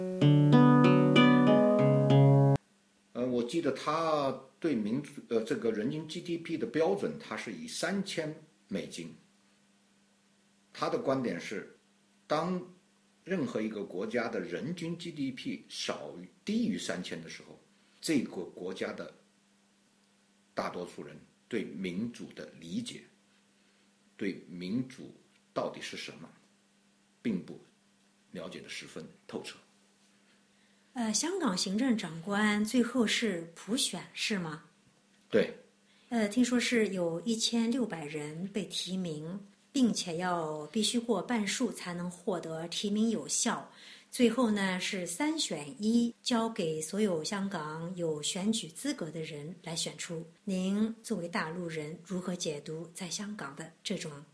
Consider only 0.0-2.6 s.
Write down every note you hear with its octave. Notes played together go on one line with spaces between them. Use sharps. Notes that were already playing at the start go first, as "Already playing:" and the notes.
Already playing: F#3
D3
B3
F#3
B3 D5
G#3
C#3
C#3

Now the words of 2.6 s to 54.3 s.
呃，我记得他。对民主呃这个人均 GDP 的标准，它是以三千 美金。他的观点是，当 任何一个国家的人均 GDP 少于低于三千的时候，这个国家的大多数人对民主的理解，对民主到底是什么，并不了解的十分透彻。呃，香港行政长官最后是普选是吗？对。呃，听说是有一千六百人被提名，并且要必须过半数才能获得提名有效。最后呢是三选一，交给所有香港有选举资格的人来选出。您作为大陆人，如何解读在香港的这种